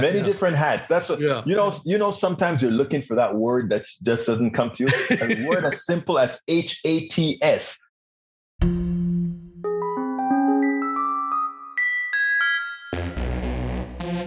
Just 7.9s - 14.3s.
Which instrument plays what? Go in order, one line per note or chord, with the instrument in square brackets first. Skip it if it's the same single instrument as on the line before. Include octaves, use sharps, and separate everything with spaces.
[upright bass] F3
[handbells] G#4
B5
C4
G5
C#4
G#4
B6
E6
D6
D#6
[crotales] B6
G#6
F6
[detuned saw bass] F2
B1
B1
F3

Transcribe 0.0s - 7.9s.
Many yeah. different hats. That's what yeah. you know. You know, sometimes you're looking for that word that just doesn't come to you. a word as simple as H A T S.